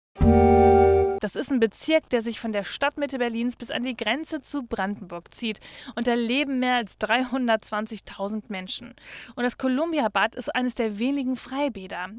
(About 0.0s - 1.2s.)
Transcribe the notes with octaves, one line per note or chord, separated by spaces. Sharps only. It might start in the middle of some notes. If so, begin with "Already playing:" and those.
E2 A3 A#3 G4 A#4 D5 F#5